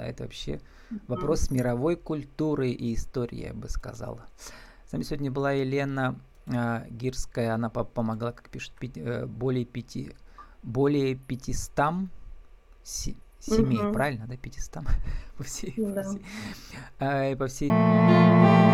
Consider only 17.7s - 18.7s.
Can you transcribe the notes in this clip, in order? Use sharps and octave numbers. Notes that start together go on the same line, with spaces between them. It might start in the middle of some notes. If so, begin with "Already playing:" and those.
Already playing: A#2 F3 A3
F4
G4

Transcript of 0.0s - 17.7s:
это вообще вопрос мировой культуры и истории, я бы сказала. С нами сегодня была Елена э, Гирская, она помогла, как пишет, пяти, э, более пяти, более пятистам семей, угу. правильно, да, 500 по всей, да. по, всей, э, по всей